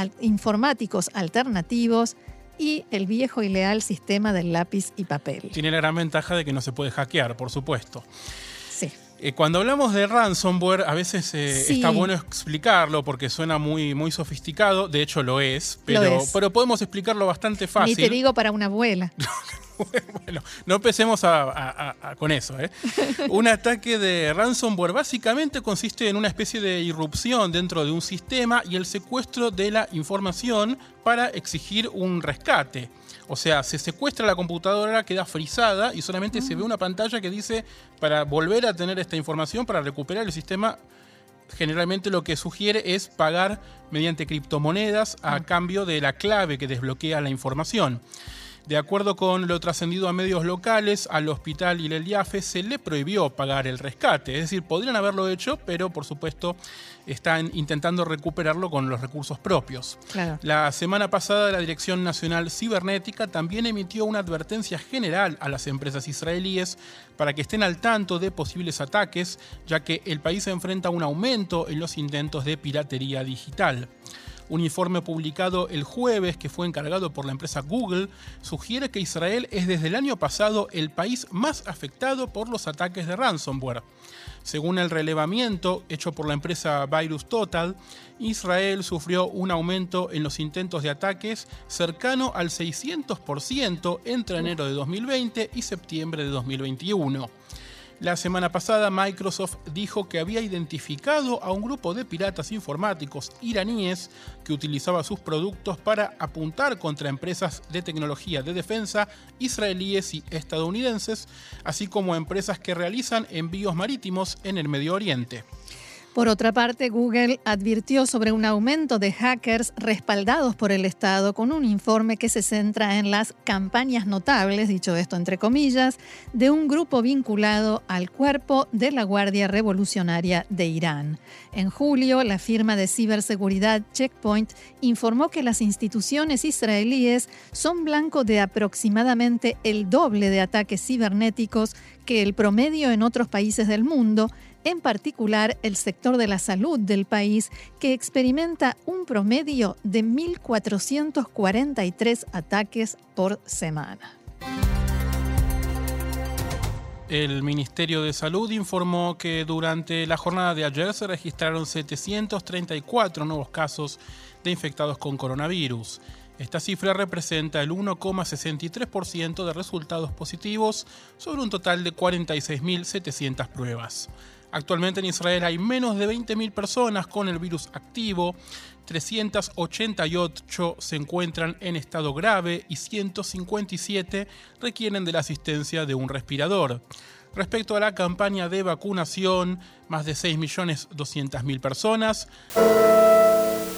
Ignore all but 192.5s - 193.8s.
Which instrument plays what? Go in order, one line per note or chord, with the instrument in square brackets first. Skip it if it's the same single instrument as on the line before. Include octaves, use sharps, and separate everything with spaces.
[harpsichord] F#2 A2 C3 [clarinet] E5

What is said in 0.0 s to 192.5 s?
informáticos alternativos y el viejo y leal sistema del lápiz y papel. Tiene la gran ventaja de que no se puede hackear, por supuesto. Eh, cuando hablamos de ransomware, a veces eh, está bueno explicarlo porque suena muy, muy sofisticado. De hecho, lo es, pero, pero podemos explicarlo bastante fácil. Ni te digo para una abuela. bueno, no empecemos con eso. ¿eh? Un ataque de ransomware básicamente consiste en una especie de irrupción dentro de un sistema y el secuestro de la información para exigir un rescate. O sea, se secuestra la computadora, queda frisada y solamente se ve una pantalla que dice para volver a tener esta información, para recuperar el sistema, generalmente lo que sugiere es pagar mediante criptomonedas a cambio de la clave que desbloquea la información. De acuerdo con lo trascendido a medios locales, al hospital y el IAFE se le prohibió pagar el rescate. Es decir, podrían haberlo hecho, pero por supuesto están intentando recuperarlo con los recursos propios. La semana pasada la Dirección Nacional Cibernética también emitió una advertencia general a las empresas israelíes para que estén al tanto de posibles ataques, ya que el país enfrenta un aumento en los intentos de piratería digital. Un informe publicado el jueves que fue encargado por la empresa Google sugiere que Israel es desde el año pasado el país más afectado por los ataques de ransomware. Según el relevamiento hecho por la empresa Virus Total, Israel sufrió un aumento en los intentos de ataques cercano al 600% entre enero de 2020 y septiembre de 2021. La semana pasada Microsoft dijo que había identificado a un grupo de piratas informáticos iraníes que utilizaba sus productos para apuntar contra empresas de tecnología de defensa israelíes y estadounidenses, así como empresas que realizan envíos marítimos en el Medio Oriente. Por otra parte, Google advirtió sobre un aumento de hackers respaldados por el Estado con un informe que se centra en las campañas notables, dicho esto entre comillas, de un grupo vinculado al cuerpo de la Guardia Revolucionaria de Irán. En julio, la firma de ciberseguridad Checkpoint informó que las instituciones israelíes son blanco de aproximadamente el doble de ataques cibernéticos que el promedio en otros países del mundo en particular el sector de la salud del país, que experimenta un promedio de 1.443 ataques por semana. El Ministerio de Salud informó que durante la jornada de ayer se registraron 734 nuevos casos de infectados con coronavirus. Esta cifra representa el 1,63% de resultados positivos sobre un total de 46.700 pruebas. Actualmente en Israel hay menos de 20.000 personas con el virus activo, 388 se encuentran en estado grave y 157 requieren de la asistencia de un respirador. Respecto a la campaña de vacunación, más de 6.200.000 personas